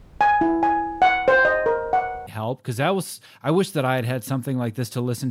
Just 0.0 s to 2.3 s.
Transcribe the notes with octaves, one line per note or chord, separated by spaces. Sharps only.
G#5
E4
G#5
F#5
C5
D#5
A#4
F#5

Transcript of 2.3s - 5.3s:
help because that was i wish that i had had something like this to listen